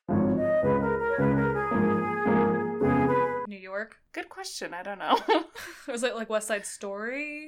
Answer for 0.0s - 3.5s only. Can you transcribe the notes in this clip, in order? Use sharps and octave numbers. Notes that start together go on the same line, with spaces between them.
G#1 G#2 F3 C#5
D#5
C#2 C#3 G#3 B4
A#4
A#4
C#5
C#2 C#3 G#3 B4
A#4
G#4
G#2 F3 A#3
G#2 F3 A#3
F2 C#3 G#3 B3 G#4
B4